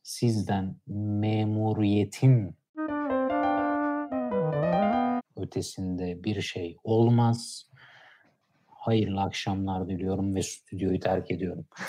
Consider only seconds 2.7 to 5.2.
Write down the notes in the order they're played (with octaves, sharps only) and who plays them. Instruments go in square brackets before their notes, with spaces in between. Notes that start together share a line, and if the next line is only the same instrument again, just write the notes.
[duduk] D#4
[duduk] D4 [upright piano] D5
[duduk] C4 [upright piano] C5
[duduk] D4 [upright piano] F5
[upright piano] G5
F5
[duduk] C4 [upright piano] D#5
[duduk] B3
[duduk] G3 [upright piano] B4
[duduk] D#3
[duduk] D3 [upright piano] D5
[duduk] F3 [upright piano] D#5
[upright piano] G5
[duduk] G#3 [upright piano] F5
[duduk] B3 [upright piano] G5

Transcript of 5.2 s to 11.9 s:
ötesinde bir şey olmaz. Hayırlı akşamlar diliyorum ve stüdyoyu terk ediyorum.